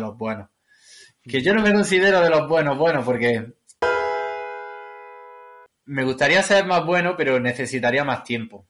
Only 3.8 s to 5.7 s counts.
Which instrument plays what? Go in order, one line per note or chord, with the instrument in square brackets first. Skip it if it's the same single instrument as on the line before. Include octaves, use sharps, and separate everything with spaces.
[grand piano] G#4 B4 E5 F6 G6